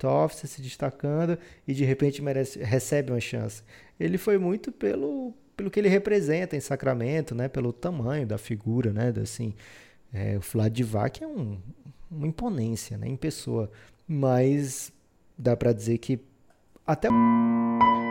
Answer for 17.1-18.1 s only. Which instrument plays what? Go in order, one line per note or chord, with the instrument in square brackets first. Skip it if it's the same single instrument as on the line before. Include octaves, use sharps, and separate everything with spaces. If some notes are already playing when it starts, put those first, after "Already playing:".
Already playing: [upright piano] A#2 [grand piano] B5
[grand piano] B5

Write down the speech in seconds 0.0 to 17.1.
office, se destacando e de repente merece, recebe uma chance. Ele foi muito pelo, pelo que ele representa em Sacramento, né? Pelo tamanho da figura, né? Assim, é, o Vladivac é um, uma imponência, né? Em pessoa, mas dá para dizer que até